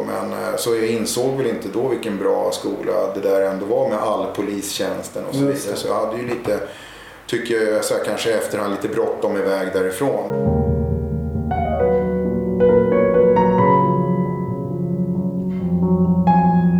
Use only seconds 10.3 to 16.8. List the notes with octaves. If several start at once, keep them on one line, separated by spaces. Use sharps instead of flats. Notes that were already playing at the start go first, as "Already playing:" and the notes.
Already playing: C#3 G#3 A#4
D#2
D#2
D#2
D#2
D#2
F#5
D#2 F5
D#5
C#5
F#3 B4
F#3
A#2
F#3
B4
A#2 A#4
A#2 C#5
F#3 B4
F#3 A#5
C#3 B5
F3
F#2
F#2
C#3
F3
F#2
F#2
F#3
F2
F#3
F#3
F2 G#5
F2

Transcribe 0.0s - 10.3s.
Men eh, så jag insåg väl inte då vilken bra skola det där ändå var med all polistjänsten och så vidare. Så jag hade ju lite, tycker jag så här, kanske i efterhand, lite bråttom iväg därifrån.